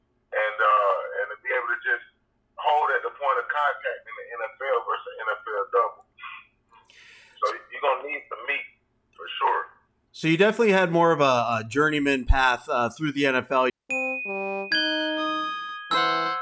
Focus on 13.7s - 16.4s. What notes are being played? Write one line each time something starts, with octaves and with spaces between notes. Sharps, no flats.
C4 D#7
G3
D#4 F#6 G#6 G7
D#6
E3 C5 F#5 E6